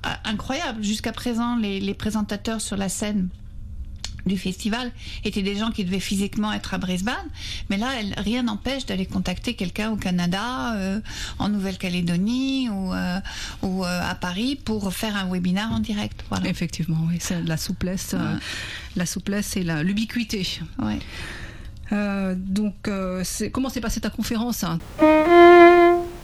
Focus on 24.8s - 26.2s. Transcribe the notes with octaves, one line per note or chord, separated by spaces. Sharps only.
D#4
F4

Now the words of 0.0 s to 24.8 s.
incroyables. Jusqu'à présent, les, les présentateurs sur la scène du festival étaient des gens qui devaient physiquement être à Brisbane, mais là, elle- rien n'empêche d'aller contacter quelqu'un au Canada, euh, en Nouvelle-Calédonie ou, euh, ou euh, à Paris pour faire un webinaire en direct. Voilà. Effectivement, oui, c'est la souplesse, Ouais. la souplesse et l'ubiquité. Ouais. Euh, donc, euh, c'est- comment s'est passée ta conférence hein?